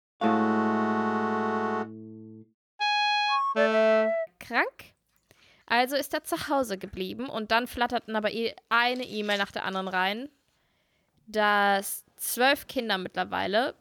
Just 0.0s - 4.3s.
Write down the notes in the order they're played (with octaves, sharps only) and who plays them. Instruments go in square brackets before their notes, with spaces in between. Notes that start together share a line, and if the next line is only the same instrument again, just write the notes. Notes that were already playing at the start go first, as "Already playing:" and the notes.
[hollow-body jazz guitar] A2 F5 [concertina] G#3 A3 F#4
[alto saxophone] G#5
[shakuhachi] C#6
[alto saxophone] A3 [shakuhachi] D5
[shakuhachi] E5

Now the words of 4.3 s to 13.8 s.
krank. Also ist er zu Hause geblieben und dann flatterten aber eh eine E-Mail nach der anderen rein, dass zwölf Kinder mittlerweile